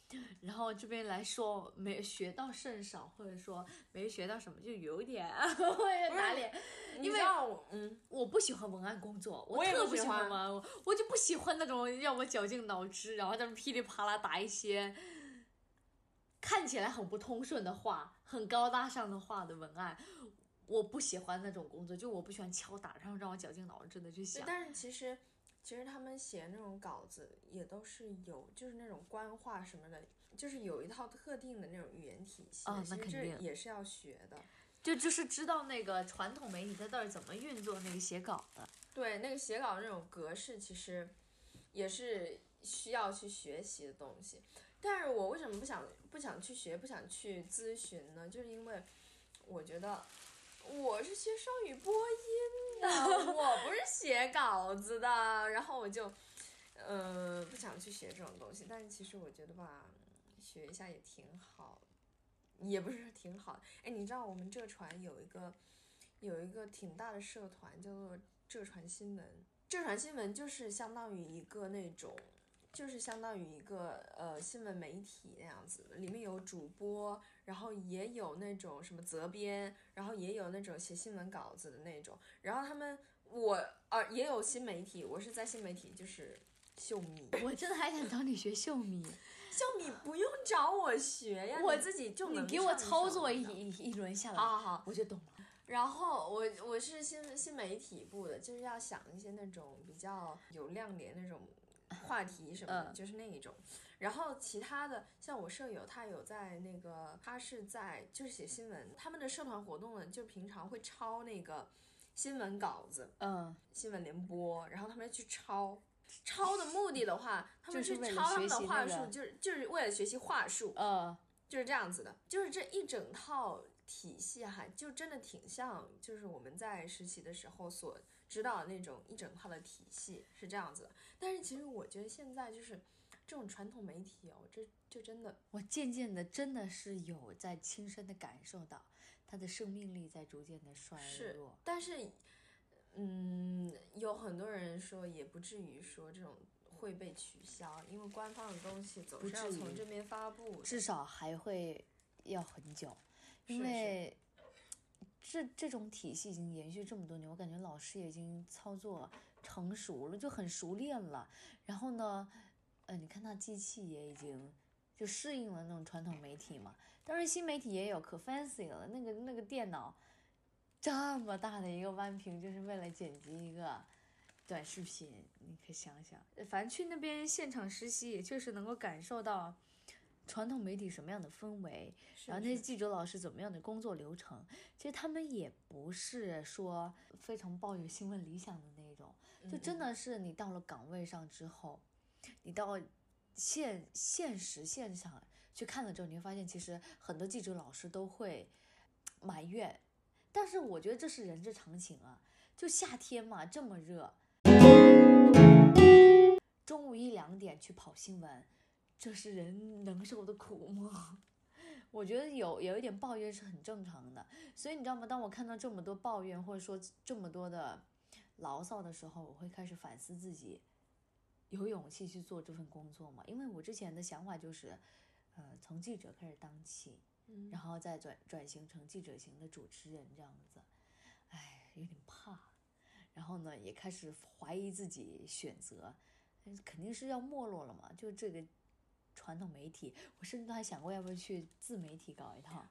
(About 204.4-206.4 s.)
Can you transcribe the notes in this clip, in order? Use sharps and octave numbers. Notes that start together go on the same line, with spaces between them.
G3 G#3 B3
B3 C#4 D#4 G#4 A#4 C5
C#3 E3 A3 C#4
F#4 G4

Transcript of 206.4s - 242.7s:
中午一两点去跑新闻，这是人能受的苦吗？我觉得有有一点抱怨是很正常的，所以你知道吗？当我看到这么多抱怨或者说这么多的牢骚的时候，我会开始反思自己有勇气去做这份工作吗？因为我之前的想法就是，呃，从记者开始当起，然后再转转型成记者型的主持人这样子，哎，有点怕，然后呢，也开始怀疑自己选择，肯定是要没落了嘛，就这个。传统媒体，我甚至都还想过要不要去自媒体搞一套。